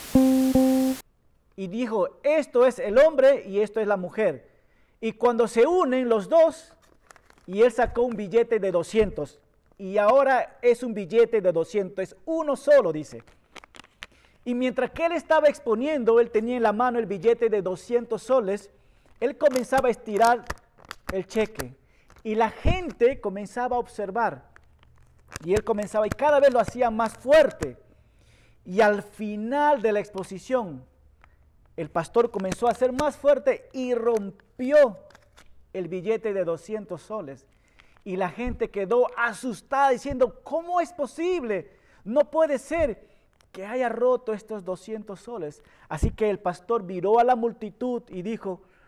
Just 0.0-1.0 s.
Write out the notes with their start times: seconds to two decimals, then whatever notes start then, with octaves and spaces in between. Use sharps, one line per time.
0.15 C4
0.55 C4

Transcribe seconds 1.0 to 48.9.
Y dijo, esto es el hombre y esto es la mujer. Y cuando se unen los dos, y él sacó un billete de 200. Y ahora es un billete de 200, es uno solo, dice. Y mientras que él estaba exponiendo, él tenía en la mano el billete de 200 soles, él comenzaba a estirar el cheque. Y la gente comenzaba a observar. Y él comenzaba y cada vez lo hacía más fuerte. Y al final de la exposición, el pastor comenzó a ser más fuerte y rompió el billete de 200 soles. Y la gente quedó asustada diciendo, ¿cómo es posible? No puede ser que haya roto estos 200 soles. Así que el pastor viró a la multitud y dijo,